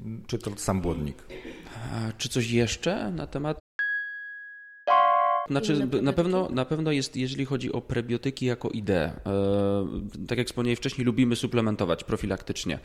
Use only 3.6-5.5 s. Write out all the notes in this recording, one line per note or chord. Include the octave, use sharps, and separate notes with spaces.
G#6
D5 F5 F#5 C6 C#6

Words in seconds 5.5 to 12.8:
Znaczy, na pewno, na pewno jest, jeżeli chodzi o prebiotyki jako ideę. E, tak jak wspomniałem wcześniej, lubimy suplementować profilaktycznie.